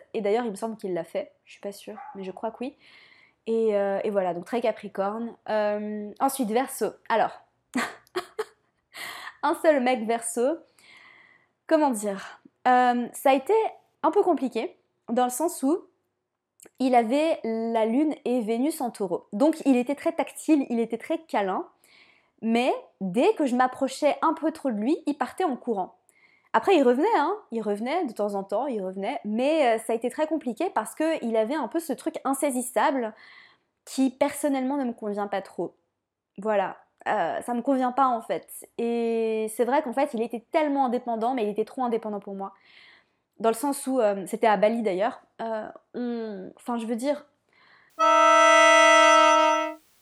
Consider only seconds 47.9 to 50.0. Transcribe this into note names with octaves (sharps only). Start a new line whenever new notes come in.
D#4 E5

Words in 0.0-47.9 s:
Et d'ailleurs, il me semble qu'il l'a fait. Je suis pas sûre, mais je crois que oui. Et, euh, et voilà, donc très Capricorne. ensuite, Verseau. Alors. Un seul mec verso. Comment dire? Euh, ça a été un peu compliqué dans le sens où il avait la Lune et Vénus en taureau. Donc il était très tactile, il était très câlin. Mais dès que je m'approchais un peu trop de lui, il partait en courant. Après, il revenait, hein, il revenait de temps en temps, il revenait, mais euh, ça a été très compliqué parce qu'il avait un peu ce truc insaisissable qui personnellement ne me convient pas trop. Voilà, euh, ça me convient pas en fait. Et c'est vrai qu'en fait, il était tellement indépendant, mais il était trop indépendant pour moi. Dans le sens où, euh, c'était à Bali d'ailleurs, euh, enfin je veux dire,